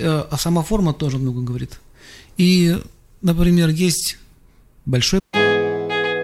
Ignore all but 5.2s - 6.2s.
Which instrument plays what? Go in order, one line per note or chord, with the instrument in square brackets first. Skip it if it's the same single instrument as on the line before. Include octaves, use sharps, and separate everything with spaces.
[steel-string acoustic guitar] G#2 E3 B3 E4 [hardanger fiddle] G#4
[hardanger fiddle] G#4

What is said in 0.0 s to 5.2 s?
э, а сама форма тоже много говорит. И, например, есть большой